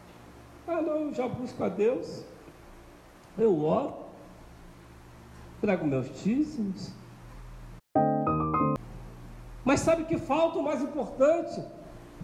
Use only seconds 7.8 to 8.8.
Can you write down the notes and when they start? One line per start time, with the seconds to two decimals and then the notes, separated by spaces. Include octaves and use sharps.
7.95 D3 A3 C4 D#5 G5
8.27 D#2 D#6
8.40 D6
8.54 C6 D#6
8.60 D3 A3 C4